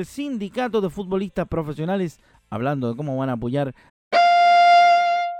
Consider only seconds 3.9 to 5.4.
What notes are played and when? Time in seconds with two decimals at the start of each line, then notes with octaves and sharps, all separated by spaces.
4.13 F5